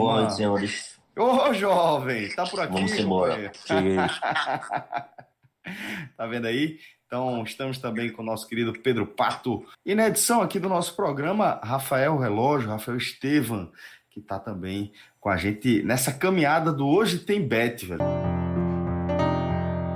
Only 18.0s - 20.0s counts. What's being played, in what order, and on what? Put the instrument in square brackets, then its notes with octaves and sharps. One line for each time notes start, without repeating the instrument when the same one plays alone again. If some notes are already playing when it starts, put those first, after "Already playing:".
Already playing: [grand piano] F2 C3 F3 [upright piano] D4
[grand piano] F2
F3
F2
[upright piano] D4
[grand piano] C3 [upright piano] D#4
[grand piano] F2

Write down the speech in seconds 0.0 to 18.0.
Boa noite, senhores. Ô, jovem, tá por aqui? Vamos embora. tá vendo aí? Então, estamos também com o nosso querido Pedro Pato. E na edição aqui do nosso programa, Rafael Relógio, Rafael Estevam, que tá também com a gente nessa caminhada do Hoje Tem Bet, velho.